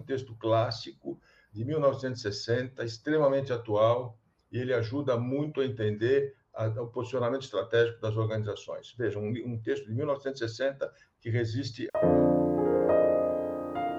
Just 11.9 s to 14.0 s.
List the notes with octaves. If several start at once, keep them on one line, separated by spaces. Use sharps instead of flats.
D#5
F2 D3 F3 D5
G#4
A#4
C5
D5
D#5
F5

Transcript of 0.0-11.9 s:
texto clássico, de 1960, extremamente atual, e ele ajuda muito a entender o posicionamento estratégico das organizações. Vejam, um, um texto de 1960 que resiste